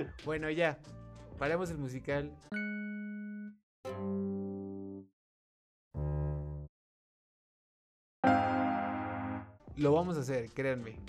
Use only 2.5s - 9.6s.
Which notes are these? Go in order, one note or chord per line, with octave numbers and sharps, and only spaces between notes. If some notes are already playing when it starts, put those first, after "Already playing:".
G#3 F#6 C#7
G2 G3 C4
D2
F2 G#2 C4 F5 G5